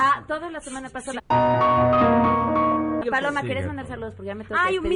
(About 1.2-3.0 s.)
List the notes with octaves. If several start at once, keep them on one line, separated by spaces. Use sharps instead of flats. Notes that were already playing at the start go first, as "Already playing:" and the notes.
B2 A#5
B2
C#6
B2
D#6
A#3
A#3 C#6
D#4
C#6
D#4